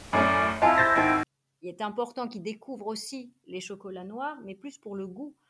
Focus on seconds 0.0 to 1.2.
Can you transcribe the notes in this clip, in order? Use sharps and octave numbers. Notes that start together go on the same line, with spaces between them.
F#2 A2 C#4 D5 G#5
F2 E4 F4 D#5 G#5 A5
C5 G6 A6 A#6
G#1 C4 D#4 D#5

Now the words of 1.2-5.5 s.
il est important qu'ils découvrent aussi les chocolats noirs, mais plus pour le goût.